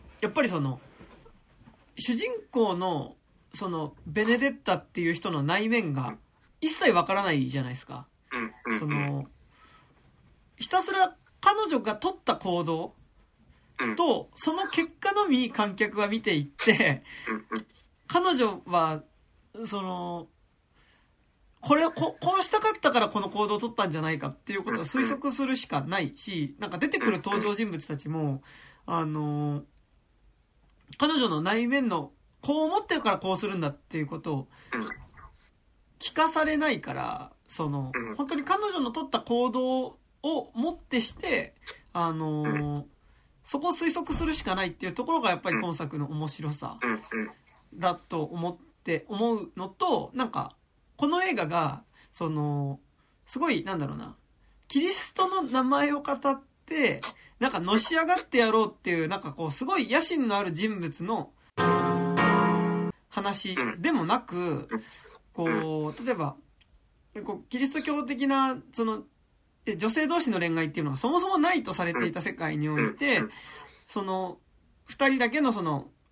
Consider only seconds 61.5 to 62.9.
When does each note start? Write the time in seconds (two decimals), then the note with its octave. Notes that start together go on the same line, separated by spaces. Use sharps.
61.58 C#3 F3 C4
62.17 F3 G#3 E4 A#4 C#5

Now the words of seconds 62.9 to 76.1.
話でもなく、こう、例えば、こうキリスト教的な、その、女性同士の恋愛っていうのはそもそもないとされていた世界において、その、二人だけのその、